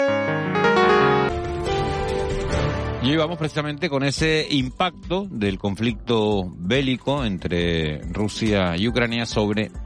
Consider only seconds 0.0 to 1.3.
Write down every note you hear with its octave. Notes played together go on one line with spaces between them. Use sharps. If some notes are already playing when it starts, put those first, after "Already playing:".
Already playing: C#4 C#5
G#2
D#3
F#3
G#4
G#3 A#4
F#4
D#2
G#4
C#3